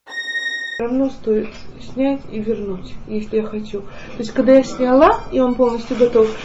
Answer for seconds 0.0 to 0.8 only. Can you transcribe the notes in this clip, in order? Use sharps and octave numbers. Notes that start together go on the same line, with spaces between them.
A#6